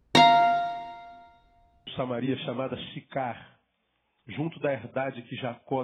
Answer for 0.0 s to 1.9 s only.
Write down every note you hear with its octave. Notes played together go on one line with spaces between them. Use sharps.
F5 A#5